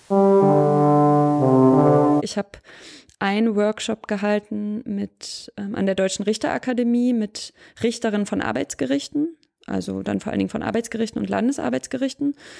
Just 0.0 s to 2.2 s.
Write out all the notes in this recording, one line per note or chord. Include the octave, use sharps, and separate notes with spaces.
G3
D3
C3
D3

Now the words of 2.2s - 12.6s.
Ich habe einen Workshop gehalten mit ähm, an der Deutschen Richterakademie mit Richterinnen von Arbeitsgerichten, also dann vor allen Dingen von Arbeitsgerichten und Landesarbeitsgerichten.